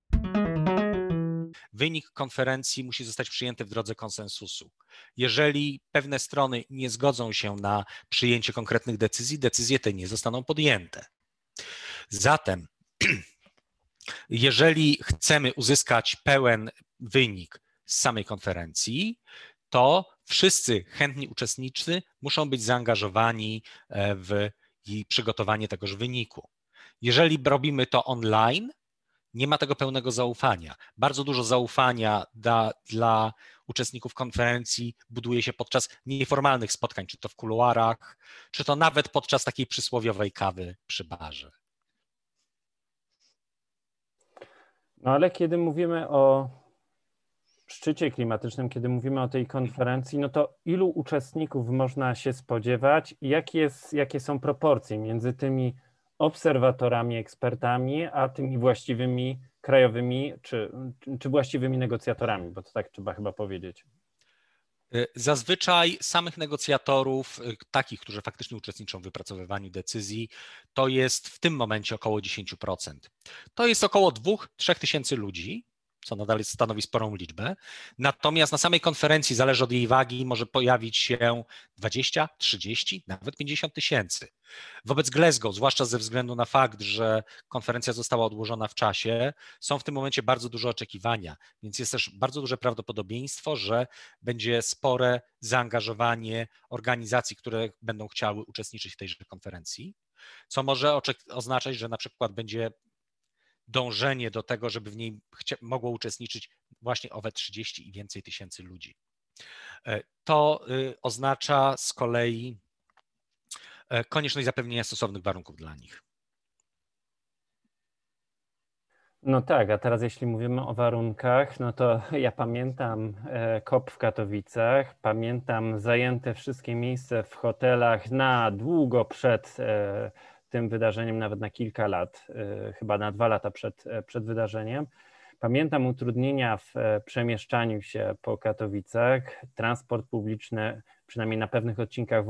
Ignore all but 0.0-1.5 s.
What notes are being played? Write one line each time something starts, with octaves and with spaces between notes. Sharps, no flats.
A3
F#3
G#3
E3
D#3
F#3
G#3
F#3
E3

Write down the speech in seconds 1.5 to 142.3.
Wynik konferencji musi zostać przyjęty w drodze konsensusu. Jeżeli pewne strony nie zgodzą się na przyjęcie konkretnych decyzji, decyzje te nie zostaną podjęte. Zatem, jeżeli chcemy uzyskać pełen wynik z samej konferencji, to wszyscy chętni uczestnicy muszą być zaangażowani e, w przygotowanie tegoż wyniku. Jeżeli robimy to online, nie ma tego pełnego zaufania. Bardzo dużo zaufania da, dla uczestników konferencji buduje się podczas nieformalnych spotkań, czy to w kuluarach, czy to nawet podczas takiej przysłowiowej kawy przy barze. No ale kiedy mówimy o szczycie klimatycznym, kiedy mówimy o tej konferencji, no to ilu uczestników można się spodziewać i jakie, jest, jakie są proporcje między tymi obserwatorami, ekspertami, a tymi właściwymi krajowymi czy, czy właściwymi negocjatorami, bo to tak trzeba chyba powiedzieć. Y, zazwyczaj samych negocjatorów, y, takich, którzy faktycznie uczestniczą w wypracowywaniu decyzji, to jest w tym momencie około 10%. To jest około 2-3 tysięcy ludzi. Co nadal stanowi sporą liczbę. Natomiast na samej konferencji, zależy od jej wagi, może pojawić się 20, 30, nawet 50 tysięcy. Wobec Glasgow, zwłaszcza ze względu na fakt, że konferencja została odłożona w czasie, są w tym momencie bardzo duże oczekiwania, więc jest też bardzo duże prawdopodobieństwo, że będzie spore zaangażowanie organizacji, które będą chciały uczestniczyć w tejże konferencji, co może oznaczać, że na przykład będzie dążenie do tego, żeby w niej mogło uczestniczyć właśnie owe 30 i więcej tysięcy ludzi. E, to y, oznacza z kolei e, konieczność zapewnienia stosownych warunków dla nich. No tak, a teraz jeśli mówimy o warunkach, no to ja pamiętam e, KOP w Katowicach, pamiętam zajęte wszystkie miejsca w hotelach na długo przed tym wydarzeniem nawet na kilka lat, y, chyba na dwa lata przed, e, przed wydarzeniem. Pamiętam utrudnienia w e, przemieszczaniu się po Katowicach, transport publiczny, przynajmniej na pewnych odcinkach w